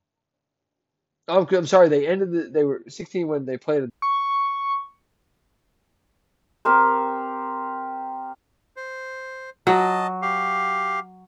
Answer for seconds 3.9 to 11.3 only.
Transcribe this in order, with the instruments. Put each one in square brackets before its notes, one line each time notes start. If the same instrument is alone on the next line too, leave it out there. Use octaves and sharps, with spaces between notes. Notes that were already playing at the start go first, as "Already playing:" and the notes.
[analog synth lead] C#6
[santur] C4 G4 A#4 C5
[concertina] C5
[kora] F#3 [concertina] D#5 A5
[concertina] G4 F5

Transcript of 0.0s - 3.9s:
oh, I'm sorry, they ended the, they were 16 when they played it.